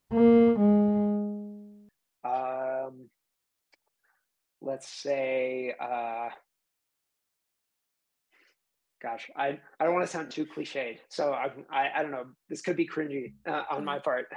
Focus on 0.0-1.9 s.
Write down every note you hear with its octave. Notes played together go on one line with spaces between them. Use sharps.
A#3
G#3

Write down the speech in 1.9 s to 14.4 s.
um, let's say. Uh, gosh, I, I don't want to sound too cliched, so I, I I don't know. This could be cringy uh, on my part.